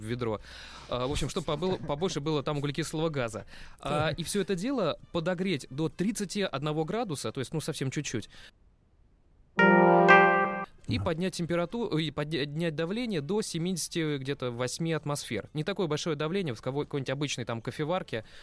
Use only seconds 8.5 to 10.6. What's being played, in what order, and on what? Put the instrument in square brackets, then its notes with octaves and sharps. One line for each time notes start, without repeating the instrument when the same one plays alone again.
[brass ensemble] F3 G3 [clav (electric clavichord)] A#4
[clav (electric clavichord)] G4 C5